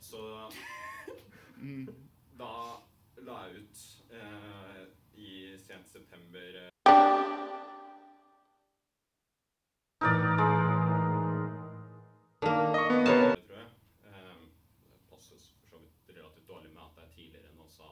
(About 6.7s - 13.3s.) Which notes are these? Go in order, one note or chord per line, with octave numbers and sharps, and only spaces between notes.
D4 G4
A2 E3 D#4 A#4 D5
G#3
D#3 A#3 D4
D#5 C#6
B3
C3 A#4 B4 C#5 A5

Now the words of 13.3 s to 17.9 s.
tror jeg. Eh, det passes for så vidt relativt dårlig med at jeg tidligere nå sa